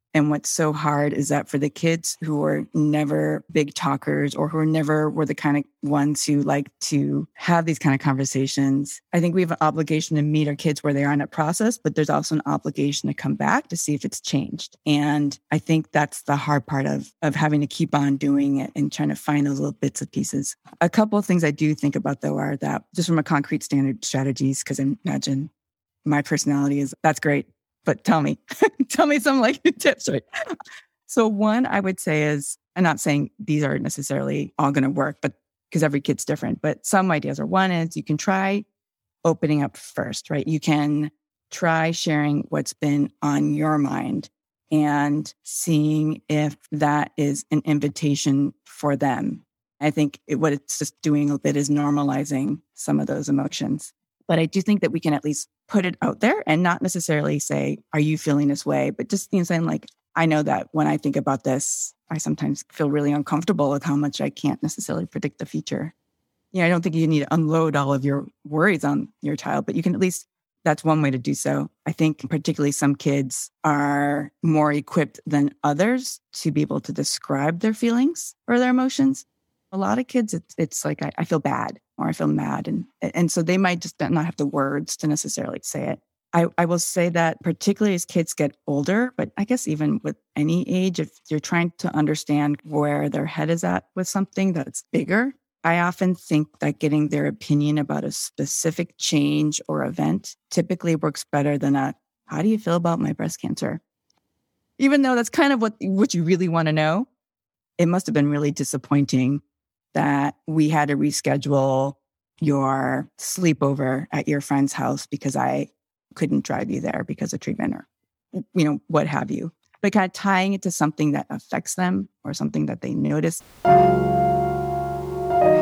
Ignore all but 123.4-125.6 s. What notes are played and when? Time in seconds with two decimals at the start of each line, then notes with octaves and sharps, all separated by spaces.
123.65 C#2 C#3 F#3 F5
125.30 F5
125.41 D#3 F#3 D#5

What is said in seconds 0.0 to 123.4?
And what's so hard is that for the kids who are never big talkers or who never were the kind of ones who like to have these kind of conversations, I think we have an obligation to meet our kids where they are in that process, but there's also an obligation to come back to see if it's changed. And I think that's the hard part of, of having to keep on doing it and trying to find those little bits of pieces. A couple of things I do think about though are that just from a concrete standard strategies, because I imagine my personality is that's great but tell me, tell me some like tips, right? So one I would say is, I'm not saying these are necessarily all going to work, but because every kid's different, but some ideas are one is you can try opening up first, right? You can try sharing what's been on your mind and seeing if that is an invitation for them. I think it, what it's just doing a bit is normalizing some of those emotions. But I do think that we can at least put it out there and not necessarily say, Are you feeling this way? But just you know, saying, like, I know that when I think about this, I sometimes feel really uncomfortable with how much I can't necessarily predict the future. Yeah, I don't think you need to unload all of your worries on your child, but you can at least, that's one way to do so. I think particularly some kids are more equipped than others to be able to describe their feelings or their emotions. A lot of kids, it's, it's like, I, I feel bad or I feel mad. And, and so they might just not have the words to necessarily say it. I, I will say that particularly as kids get older, but I guess even with any age, if you're trying to understand where their head is at with something that's bigger, I often think that getting their opinion about a specific change or event typically works better than a, how do you feel about my breast cancer? Even though that's kind of what, what you really want to know, it must have been really disappointing that we had to reschedule your sleepover at your friend's house because I couldn't drive you there because of treatment or, you know, what have you. but kind of tying it to something that affects them or something that they notice